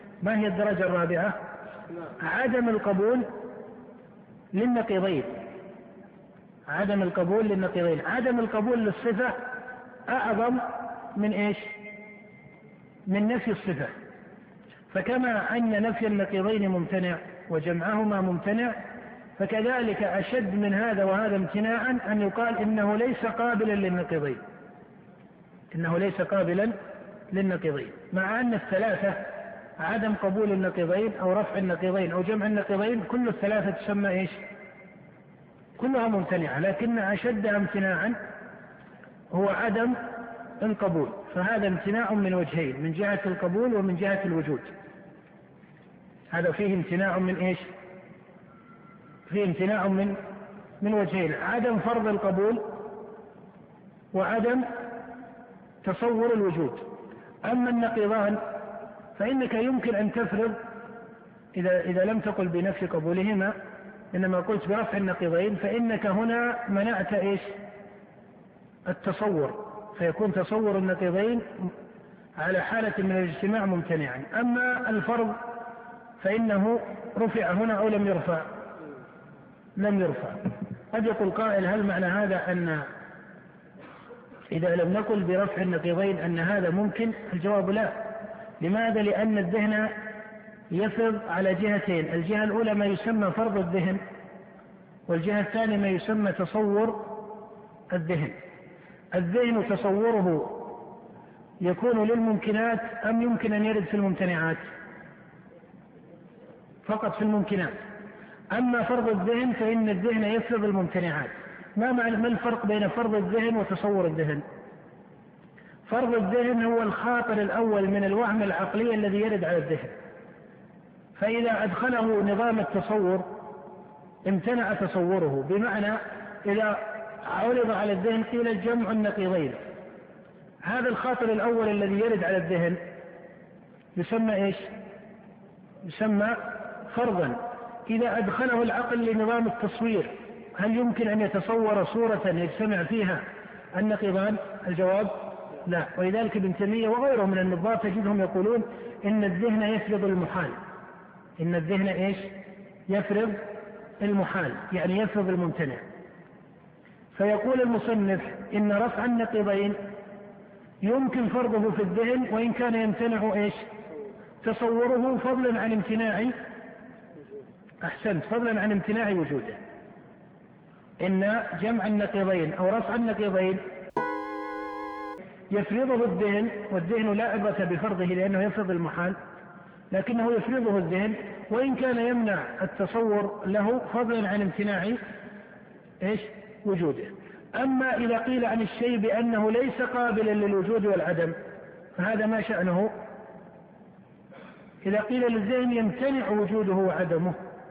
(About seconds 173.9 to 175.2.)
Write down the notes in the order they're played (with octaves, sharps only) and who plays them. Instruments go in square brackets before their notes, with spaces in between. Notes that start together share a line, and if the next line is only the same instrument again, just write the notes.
[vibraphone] D#4 G#4 C5 [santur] B4 [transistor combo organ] G#5 C6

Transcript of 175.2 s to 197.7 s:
يفرضه الذهن والذهن لا عبرة بفرضه لأنه يفرض المحال لكنه يفرضه الذهن وإن كان يمنع التصور له فضلا عن امتناع إيش؟ وجوده. أما إذا قيل عن الشيء بأنه ليس قابلا للوجود والعدم فهذا ما شأنه؟ إذا قيل للذهن يمتنع وجوده وعدمه